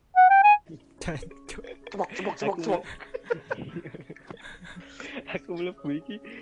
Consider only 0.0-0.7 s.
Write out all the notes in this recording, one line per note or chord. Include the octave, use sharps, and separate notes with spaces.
F#5
G5
G#5